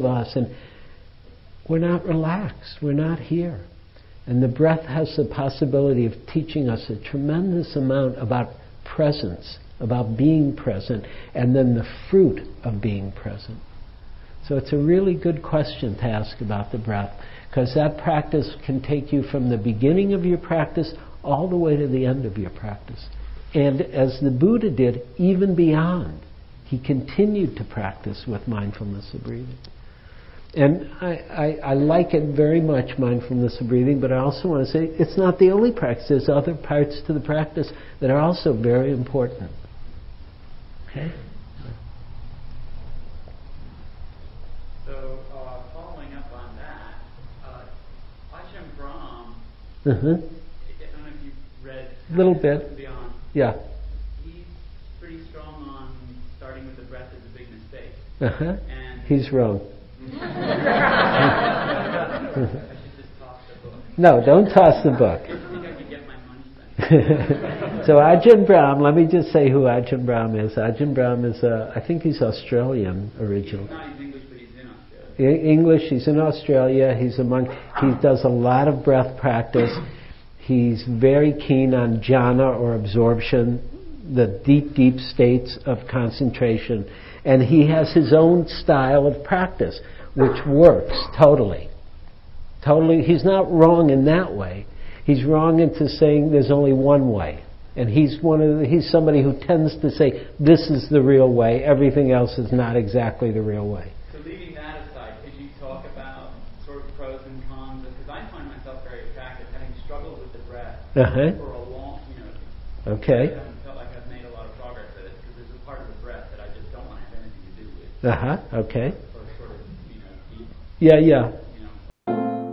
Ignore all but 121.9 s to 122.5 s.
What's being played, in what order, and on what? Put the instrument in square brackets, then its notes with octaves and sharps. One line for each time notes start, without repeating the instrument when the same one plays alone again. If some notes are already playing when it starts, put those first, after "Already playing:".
[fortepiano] A#2 A3 C4 F4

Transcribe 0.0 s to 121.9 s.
us, and we're not relaxed. We're not here. And the breath has the possibility of teaching us a tremendous amount about presence, about being present, and then the fruit of being present. So it's a really good question to ask about the breath, because that practice can take you from the beginning of your practice all the way to the end of your practice. And as the Buddha did, even beyond, he continued to practice with mindfulness of breathing. And I, I, I, like it very much, mindfulness of breathing, but I also want to say it's not the only practice. There's other parts to the practice that are also very important. Okay? So, uh, following up on that, uh, Ajahn Brahm, Uh-huh. I don't know if you've read A Little bit. Yeah. He's pretty strong on starting with the breath is a big mistake. Uh-huh. And He's wrong. I should just toss the book. No, don't toss the book. I think I could get my money back. so Ajahn Brahm, let me just say who Ajahn Brahm is. Ajahn Brahm is, uh, I think he's Australian originally. Not in English, but he's in Australia. English, he's in Australia, he's a monk, he does a lot of breath practice. He's very keen on jhana or absorption, the deep, deep states of concentration. And he has his own style of practice, which works totally. Totally, he's not wrong in that way. He's wrong into saying there's only one way. And he's one of the, he's somebody who tends to say this is the real way, everything else is not exactly the real way. So leaving that aside, could you talk about sort of pros and cons? Because I find myself very attracted, having struggled with the breath Uh-huh. for a long, you know, Okay. I haven't felt like I've made a lot of progress at it because there's a part of the breath that I just don't want to have anything to do with, Uh-huh. Okay. or sort of, you know, deep, Yeah, yeah. you know,